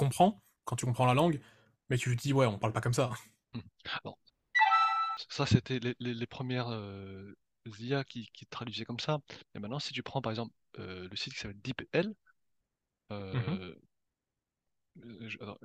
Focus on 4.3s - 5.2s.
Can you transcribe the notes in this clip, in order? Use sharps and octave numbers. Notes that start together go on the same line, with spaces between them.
B6
A5
G5
E6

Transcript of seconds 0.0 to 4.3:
comprends quand tu comprends la langue, mais tu te dis ouais, on parle pas comme ça. Hmm. Alors,